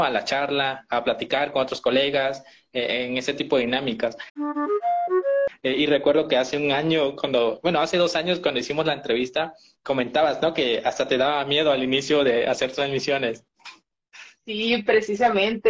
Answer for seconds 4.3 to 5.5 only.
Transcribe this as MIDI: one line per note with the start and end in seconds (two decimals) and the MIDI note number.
4.37 4.51 62
4.54 4.65 62
4.67 4.76 68
4.82 5.06 77
5.09 5.18 66
5.23 5.46 73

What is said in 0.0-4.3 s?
a la charla, a platicar con otros colegas eh, en ese tipo de dinámicas.